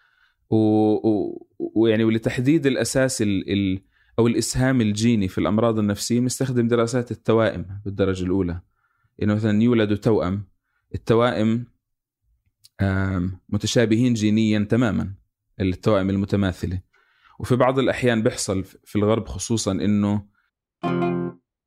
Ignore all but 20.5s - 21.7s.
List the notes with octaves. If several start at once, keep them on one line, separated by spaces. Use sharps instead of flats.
F2 C3 F3 F4
F4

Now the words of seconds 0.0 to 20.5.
و... و... ويعني ولتحديد الأساس ال... ال... أو الإسهام الجيني في الأمراض النفسية بنستخدم دراسات التوائم بالدرجة الأولى إنه مثلا يولدوا توأم التوائم متشابهين جينيا تماما التوائم المتماثلة. وفي بعض الأحيان بيحصل في الغرب خصوصا إنه